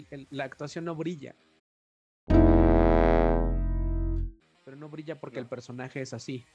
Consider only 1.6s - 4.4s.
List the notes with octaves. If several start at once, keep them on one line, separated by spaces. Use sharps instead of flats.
F1 E2 D#4 E4